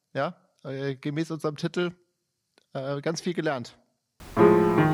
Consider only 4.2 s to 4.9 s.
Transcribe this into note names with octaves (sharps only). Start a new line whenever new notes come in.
A2 F3 G#3
D#3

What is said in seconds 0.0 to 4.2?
Ja, äh, gemäß unserem Titel äh, ganz viel gelernt.